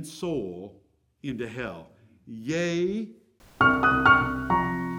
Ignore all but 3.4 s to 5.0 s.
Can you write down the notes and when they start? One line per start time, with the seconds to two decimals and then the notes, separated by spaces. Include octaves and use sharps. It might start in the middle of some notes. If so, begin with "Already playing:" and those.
3.60 C2 C#6 F6
3.83 D#6 F#6
3.91 C2
4.06 C#6 F6
4.20 C3
4.50 F3 A#5 C#6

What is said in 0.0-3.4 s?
soul into hell. Yea,